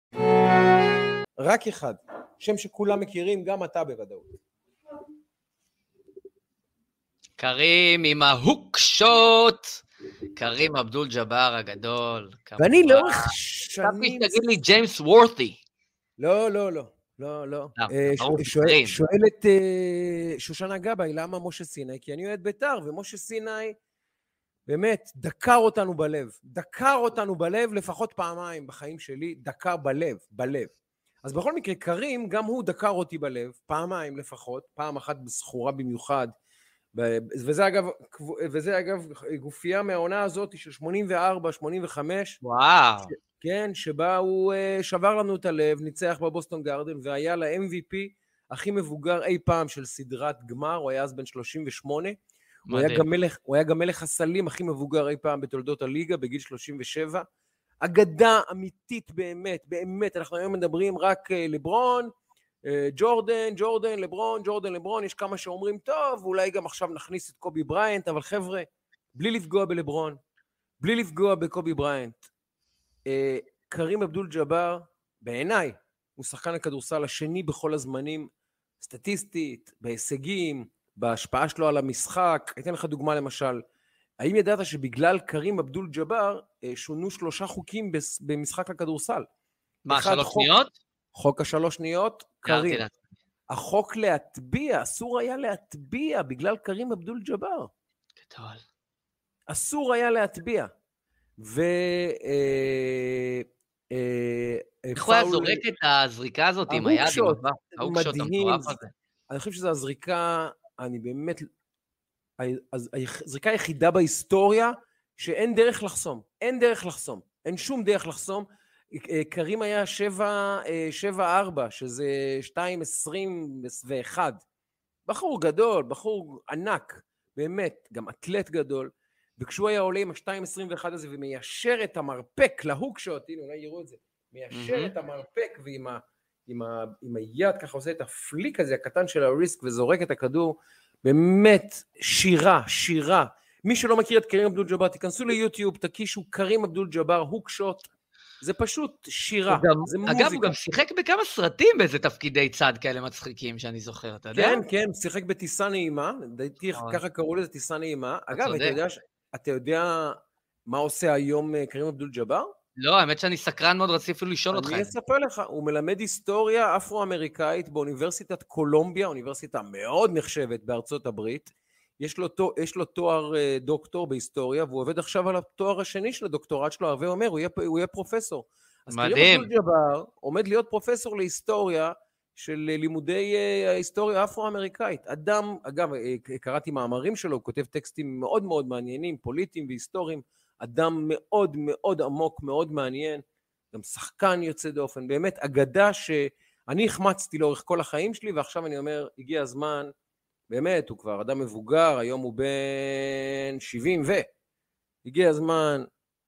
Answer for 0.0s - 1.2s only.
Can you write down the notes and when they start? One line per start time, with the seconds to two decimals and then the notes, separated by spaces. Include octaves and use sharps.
0.15 B2 F#3 A4
0.46 F#4
0.77 G#4